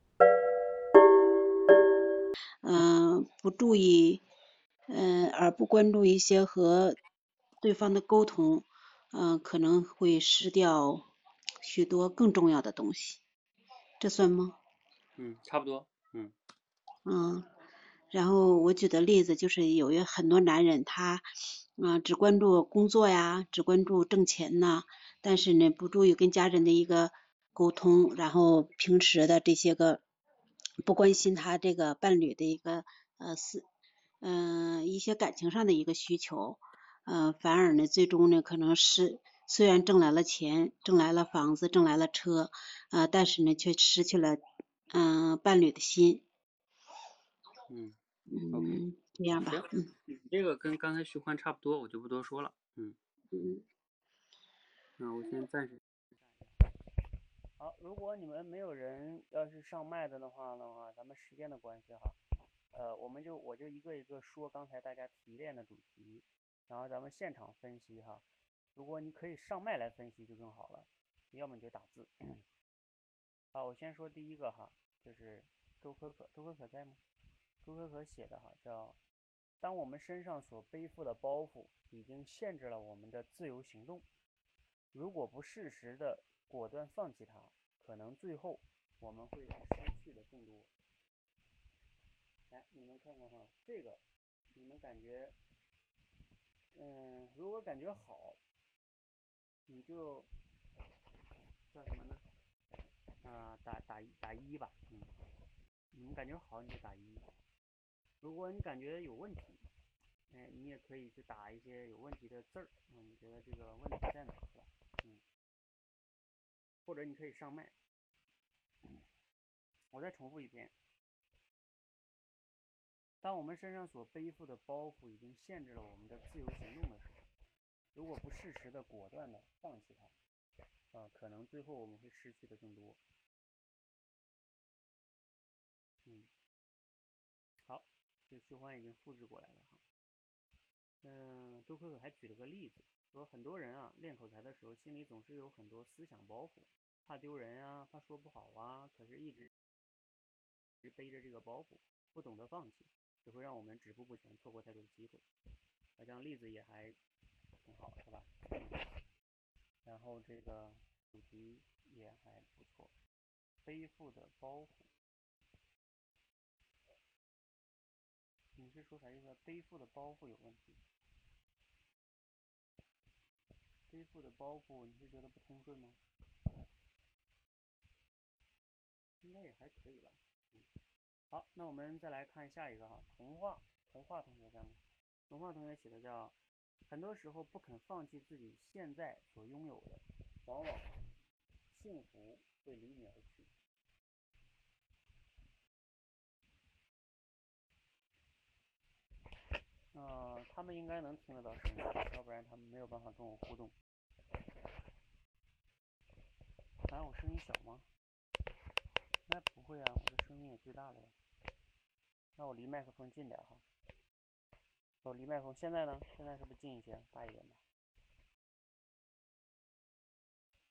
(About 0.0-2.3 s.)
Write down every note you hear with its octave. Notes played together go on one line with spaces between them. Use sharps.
B4 D5 F5
E4 G4 D5
E4 G4 D5